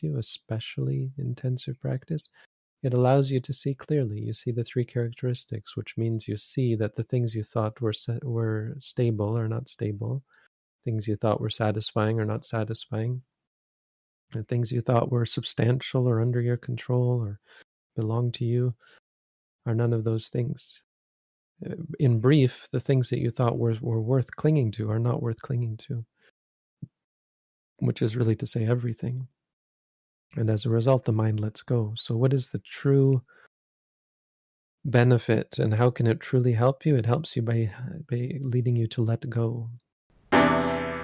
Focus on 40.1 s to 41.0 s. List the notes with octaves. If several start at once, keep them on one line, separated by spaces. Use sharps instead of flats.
E2 C3 E3 B3 D4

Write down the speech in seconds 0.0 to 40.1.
you especially intensive practice? It allows you to see clearly. You see the three characteristics which means you see that the things you thought were set, were stable are not stable. Things you thought were satisfying are not satisfying. The things you thought were substantial or under your control or belong to you are none of those things in brief, the things that you thought were, were worth clinging to are not worth clinging to, which is really to say everything. And as a result, the mind lets go. So, what is the true benefit and how can it truly help you? It helps you by, by leading you to let go.